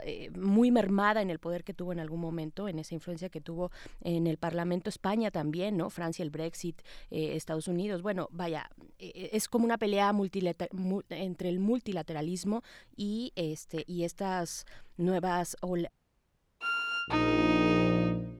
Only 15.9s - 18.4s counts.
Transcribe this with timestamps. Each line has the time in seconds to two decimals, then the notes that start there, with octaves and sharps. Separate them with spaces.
16.62 F6
17.10 A#1 D#4